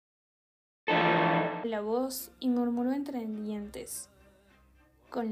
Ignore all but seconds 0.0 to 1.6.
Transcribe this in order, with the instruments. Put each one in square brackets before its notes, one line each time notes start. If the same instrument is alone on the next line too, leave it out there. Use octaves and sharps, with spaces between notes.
[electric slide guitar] E3 F3 D#4 F4 A4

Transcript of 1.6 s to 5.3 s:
la voz y murmuró entre dientes. Con